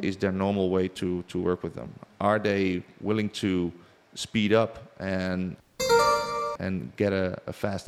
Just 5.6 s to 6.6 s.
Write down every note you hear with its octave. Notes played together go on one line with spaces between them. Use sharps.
C5
A#4
D5